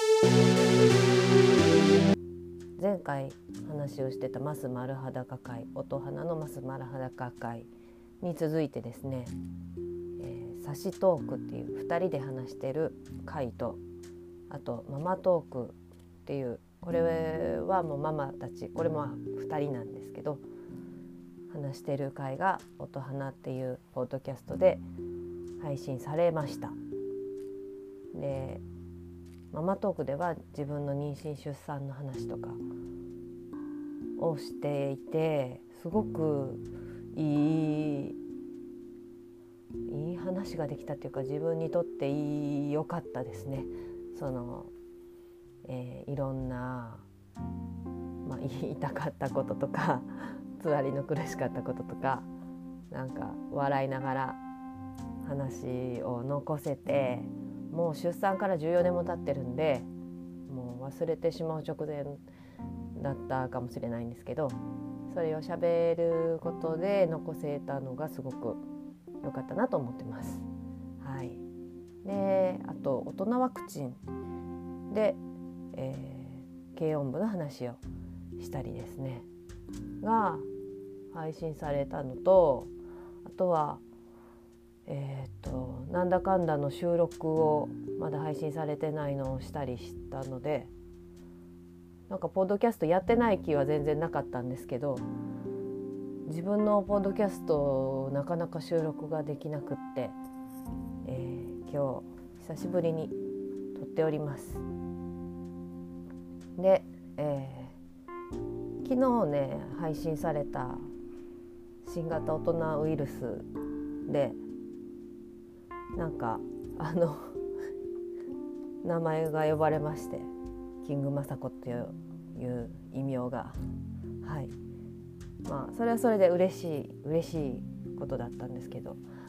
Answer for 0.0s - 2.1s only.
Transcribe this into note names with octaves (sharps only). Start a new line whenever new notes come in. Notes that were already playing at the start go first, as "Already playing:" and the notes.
Already playing: A4
B2 F#3
A4
B2 F#3 G4
G2 E3 G3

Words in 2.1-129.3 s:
前回話をしてた「マス丸裸会」音花の「マス丸裸会」に続いてですね「えー、サシトーク」っていう2人で話してる 回とあと「ママトーク」っ ていうこれはもうママたちこれも2人なんですけど 話してる回が「音花」っていうポッドキャストで配信されました。でママトークでは自分の妊娠出産の話とかをしていてすごくいいいい話ができたっていうか自分にとっていい良かったですね。その、えー、いろんな、まあ、言い たかったこととかつわりの苦しかったこととかなんか笑いながら話を残せて もう出産から14年も経ってるんで もう忘れてしまう直前だったかもしれないんですけどそれをしゃべることで残せたのがすごく良かったなと思ってます。はい、であと大人ワクチンで、えー、軽音部の話をしたりですねが配信されたのとあとはえーと、なんだかんだの収録をまだ配信されてないのをしたりしたのでなんかポッドキャストやってない気は全然なかったんですけど自分のポッドキャストなかなか収録ができなくって、えー、今日久しぶりに撮っております。で、えー、昨日ね配信された新型大人ウイルスでなんかあの名前が呼ばれましてキング雅子っていう異名がはい。まあそれはそれで嬉しい嬉しいことだったんですけど。